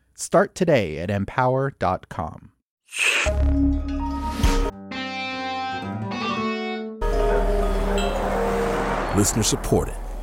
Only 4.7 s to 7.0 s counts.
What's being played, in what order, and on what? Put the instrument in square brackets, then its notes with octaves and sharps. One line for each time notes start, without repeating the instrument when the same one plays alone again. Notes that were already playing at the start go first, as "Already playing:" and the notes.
Already playing: [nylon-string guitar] G2
[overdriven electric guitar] C4
[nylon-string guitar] F#2
F#2
G2
A2
G3
[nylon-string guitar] B3 [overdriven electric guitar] F#4
[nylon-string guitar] A3 [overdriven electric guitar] G4
[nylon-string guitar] G3 [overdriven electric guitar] F#4
[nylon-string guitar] A3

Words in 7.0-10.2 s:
Listener supported.